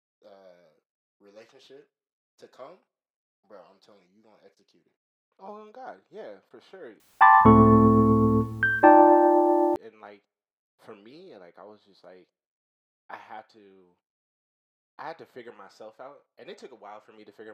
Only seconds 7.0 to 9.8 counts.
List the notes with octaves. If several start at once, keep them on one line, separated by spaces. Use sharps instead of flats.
G5 A5 B5 C6 D6 A6
C#2 A2 A3 C4 A4 C#6
G6
D#4 F4 D5 G5 A5